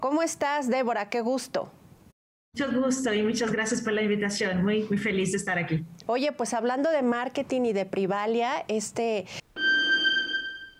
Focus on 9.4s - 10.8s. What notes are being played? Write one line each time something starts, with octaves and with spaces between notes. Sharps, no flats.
G6